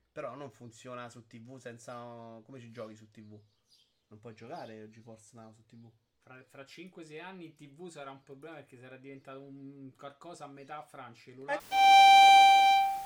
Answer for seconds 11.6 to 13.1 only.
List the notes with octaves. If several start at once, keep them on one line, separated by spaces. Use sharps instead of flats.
G5